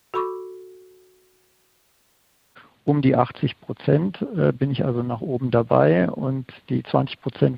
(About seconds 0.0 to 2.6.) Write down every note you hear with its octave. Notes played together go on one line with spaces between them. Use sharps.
F#4 A4 B5 C#6 D6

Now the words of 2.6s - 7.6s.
um die 80 Prozent äh, bin ich also nach oben dabei und die 20 Prozent,